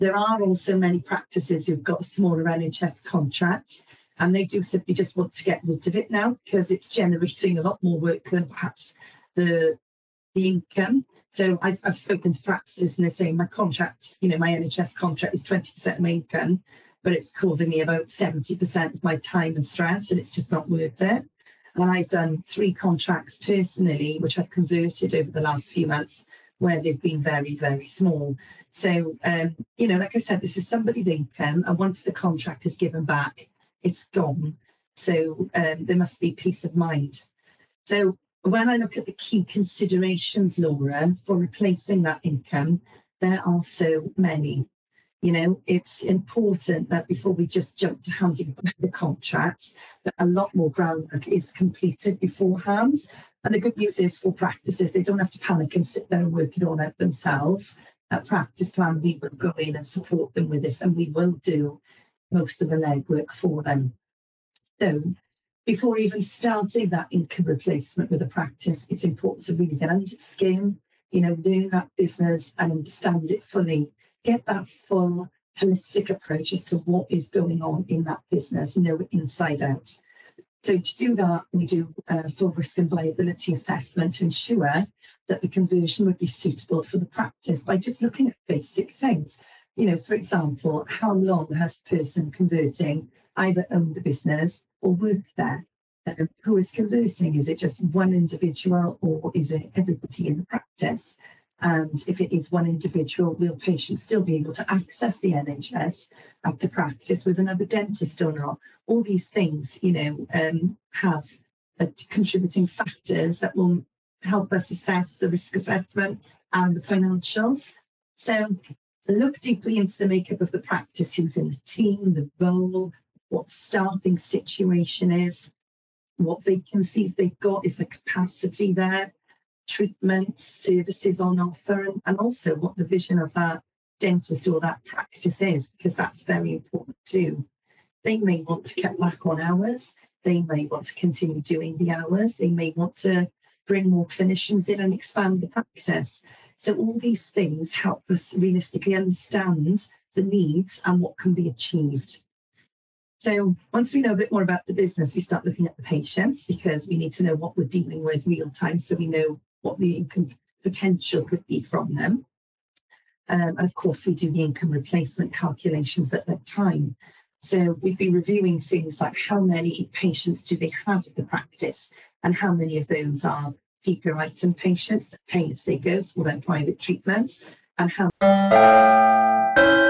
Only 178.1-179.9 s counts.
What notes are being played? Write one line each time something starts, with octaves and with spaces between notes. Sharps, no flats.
G3
A2 E5 F5 G5
C#4 E4 C5 G6